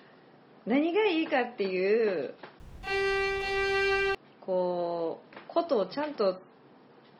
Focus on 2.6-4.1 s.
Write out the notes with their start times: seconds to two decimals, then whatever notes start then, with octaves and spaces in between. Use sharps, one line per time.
2.85 G4
3.43 G4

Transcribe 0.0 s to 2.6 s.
何がいいかっていう